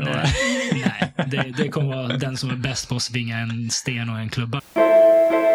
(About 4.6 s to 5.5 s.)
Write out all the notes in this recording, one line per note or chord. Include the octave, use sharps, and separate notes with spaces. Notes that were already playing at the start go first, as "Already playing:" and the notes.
E4 A4 C5 E5
E4 A4 C5 E5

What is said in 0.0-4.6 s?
Nej, nej det, det kommer vara den som är bäst på att svinga en sten och en klubba.